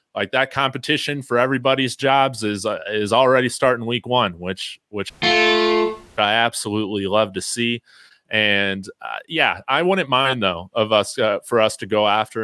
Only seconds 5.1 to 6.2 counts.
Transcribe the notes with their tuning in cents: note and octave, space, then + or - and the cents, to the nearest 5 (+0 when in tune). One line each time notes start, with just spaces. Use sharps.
A3 -15 F4 +0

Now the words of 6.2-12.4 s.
I absolutely love to see. And uh, yeah, I wouldn't mind though of us uh, for us to go after